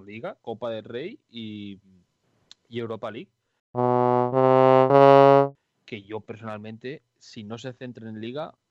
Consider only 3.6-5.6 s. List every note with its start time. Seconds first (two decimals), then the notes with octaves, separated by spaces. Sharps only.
3.76 B2
4.33 C3
4.90 C#3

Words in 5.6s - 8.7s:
Que yo personalmente, si no se centra en Liga,